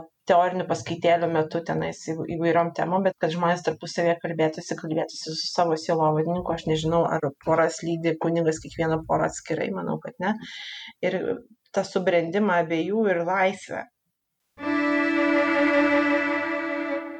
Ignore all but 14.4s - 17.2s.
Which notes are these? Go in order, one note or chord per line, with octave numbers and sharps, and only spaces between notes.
D4 E4